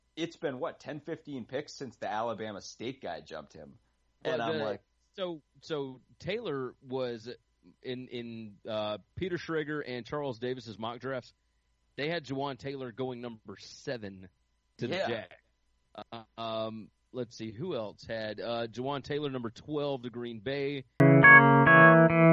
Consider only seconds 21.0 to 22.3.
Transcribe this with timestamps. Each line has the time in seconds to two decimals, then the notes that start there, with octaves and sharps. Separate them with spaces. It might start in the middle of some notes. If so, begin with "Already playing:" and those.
Already playing: C#3 E3
21.23 A#3 C#5
21.66 E3 C#5
22.10 E3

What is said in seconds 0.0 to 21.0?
it's been what 10 15 picks since the Alabama State guy jumped him. And Well, I'm like so so Taylor was in in uh, Peter Schrager and Charles Davis's mock drafts. They had Jawaan Taylor going number seven to the Jack. Uh, um, let's see who else had uh, Jawaan Taylor number twelve to Green Bay.